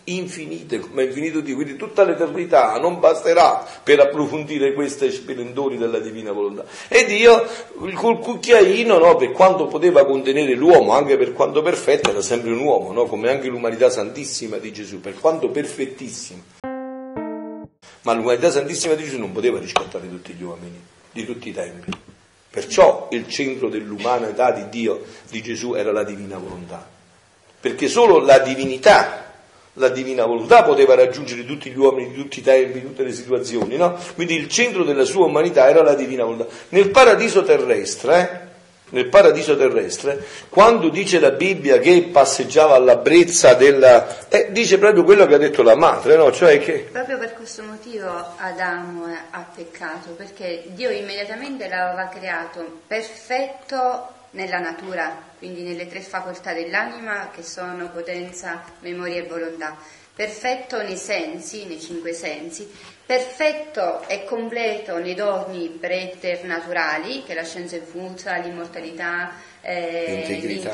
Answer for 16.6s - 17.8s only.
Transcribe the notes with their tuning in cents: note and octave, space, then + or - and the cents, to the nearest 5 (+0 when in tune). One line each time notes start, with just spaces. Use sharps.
C4 +0 F#5 +40
A3 +0 D#4 +5 A4 +20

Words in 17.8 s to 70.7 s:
ma l'umanità santissima di Gesù non poteva riscattare tutti gli uomini, di tutti i tempi. Perciò il centro dell'umanità di Dio, di Gesù, era la divina volontà. Perché solo la divinità la divina volontà poteva raggiungere tutti gli uomini di tutti i tempi, di tutte le situazioni, no? Quindi il centro della sua umanità era la divina volontà. Nel paradiso terrestre, eh, nel paradiso terrestre, quando dice la Bibbia che passeggiava alla brezza della... Eh, dice proprio quello che ha detto la madre, no? Cioè che... Proprio per questo motivo Adamo ha peccato, perché Dio immediatamente l'aveva creato perfetto nella natura, quindi nelle tre facoltà dell'anima che sono potenza, memoria e volontà. Perfetto nei sensi, nei cinque sensi, perfetto e completo nei doni preternaturali, che è la scienza infusa, l'immortalità, eh, l'integrità.